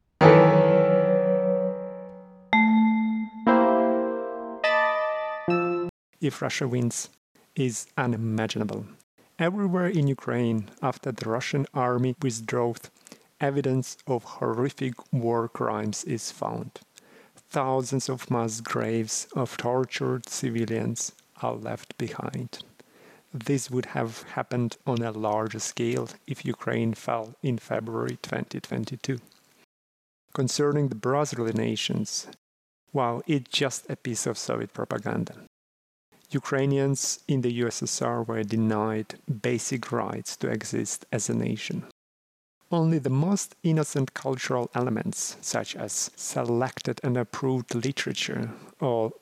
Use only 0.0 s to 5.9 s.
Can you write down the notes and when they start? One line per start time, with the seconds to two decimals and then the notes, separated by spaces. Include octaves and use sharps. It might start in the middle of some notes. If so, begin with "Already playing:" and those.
0.21 D#3 E3 F#3 A4 B4 C#5
2.53 A3
3.47 A#3 E4 G4 C5
4.64 D#5 A5 B5 D6 A6
5.48 F3 E6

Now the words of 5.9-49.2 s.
if Russia wins is unimaginable. Everywhere in Ukraine, after the Russian army withdrew, evidence of horrific war crimes is found. Thousands of mass graves of tortured civilians are left behind. This would have happened on a larger scale if Ukraine fell in February 2022. Concerning the brotherly nations, wow, it's just a piece of Soviet propaganda. Ukrainians in the USSR were denied basic rights to exist as a nation. Only the most innocent cultural elements, such as selected and approved literature or